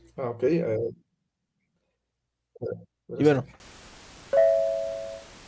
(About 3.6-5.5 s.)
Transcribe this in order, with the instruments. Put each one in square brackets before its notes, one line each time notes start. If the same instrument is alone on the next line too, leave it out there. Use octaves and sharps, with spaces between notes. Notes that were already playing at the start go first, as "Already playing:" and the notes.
[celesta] C#5 E5